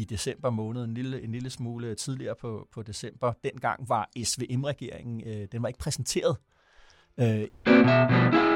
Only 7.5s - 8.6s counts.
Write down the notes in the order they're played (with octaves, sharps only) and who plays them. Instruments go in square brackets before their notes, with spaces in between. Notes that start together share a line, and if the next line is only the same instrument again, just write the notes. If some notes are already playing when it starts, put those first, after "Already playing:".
[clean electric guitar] A#3 C4 F#4 B4 D5
B2 E5
B2 F3 G3
E4 G#4 E5 F5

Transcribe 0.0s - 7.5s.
december måned, en lille, en lille smule tidligere på, på december. Dengang var SVM-regeringen, øh, den var ikke præsenteret øh,